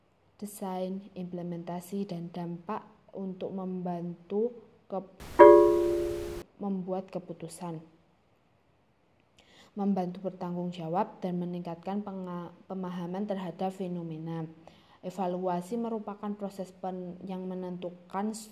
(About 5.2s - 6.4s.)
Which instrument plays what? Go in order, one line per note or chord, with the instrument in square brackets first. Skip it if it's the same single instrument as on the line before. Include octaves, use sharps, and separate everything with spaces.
[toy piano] F4 G4 G#4 D5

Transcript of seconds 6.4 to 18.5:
membuat keputusan. Membantu bertanggung jawab dan meningkatkan pemahaman terhadap fenomena. Evaluasi merupakan proses pen yang menentukan